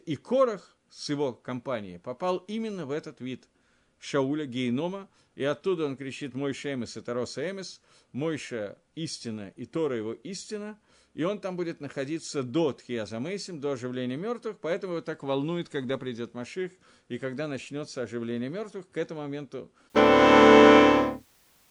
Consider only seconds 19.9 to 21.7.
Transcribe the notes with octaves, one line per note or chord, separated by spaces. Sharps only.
D2 A2 B3 C4 D4 A4